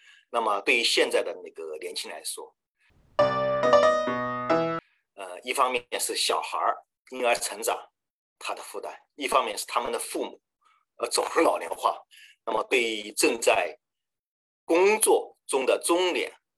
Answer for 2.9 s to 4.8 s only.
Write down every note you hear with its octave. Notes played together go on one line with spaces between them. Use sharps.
C2 D5
B3 D#5
D5
D#5
B2
E3 E5